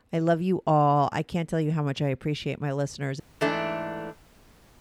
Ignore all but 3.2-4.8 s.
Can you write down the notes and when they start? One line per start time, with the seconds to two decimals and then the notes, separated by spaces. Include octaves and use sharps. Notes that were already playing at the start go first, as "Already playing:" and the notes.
3.41 G#2 E3 A3 D4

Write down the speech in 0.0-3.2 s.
I love you all. I can't tell you how much I appreciate my listeners.